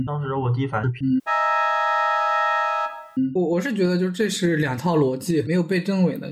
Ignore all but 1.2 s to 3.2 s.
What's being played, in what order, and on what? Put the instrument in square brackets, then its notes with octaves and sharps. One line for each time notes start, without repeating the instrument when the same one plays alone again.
[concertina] D#5 E5 G#5 A#5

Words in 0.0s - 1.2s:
当时我第一反应是，